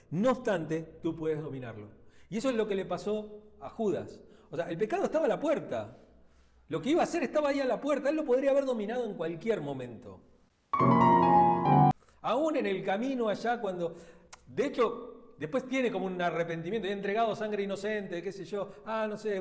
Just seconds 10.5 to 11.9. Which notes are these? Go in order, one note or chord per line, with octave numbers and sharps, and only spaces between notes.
C#6
C3 F3 A#3 C#4 C6
B5
A#5
A#5
G#5
D3 G3 C4 G5
F#5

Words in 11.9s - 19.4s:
Aún en el camino allá cuando... De hecho, Después tiene como un arrepentimiento, he entregado sangre inocente, qué sé yo, ah, no sé,